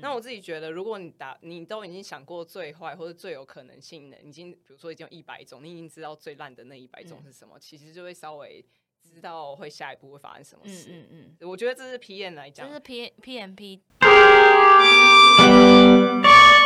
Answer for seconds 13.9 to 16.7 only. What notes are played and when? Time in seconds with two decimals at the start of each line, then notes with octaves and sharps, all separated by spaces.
14.02 G4 G#4 A#4 C5
14.80 D6
15.39 G3 B3
16.24 D5 C#6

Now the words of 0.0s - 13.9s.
那我自己觉得，如果你打你都已经想过最坏或者最有可能性的，已经比如说已经有一百种，你已经知道最烂的那一百种是什么，其实就会稍微知道会下一步会发生什么嗯事。嗯嗯，我觉得这是 P N 来讲这，是 P P M P